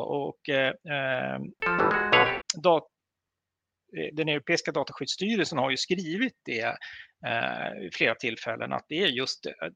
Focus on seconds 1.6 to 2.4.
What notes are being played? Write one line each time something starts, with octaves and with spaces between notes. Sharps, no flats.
F3 A4
G1 A2 E3 G3
G#3 F#4
B1 B2 D3 B4 C#5 F5
G4 A4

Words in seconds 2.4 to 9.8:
dat, den europeiska dataskyddsstyrelsen har ju skrivit det eh, vid flera tillfällen, att det är just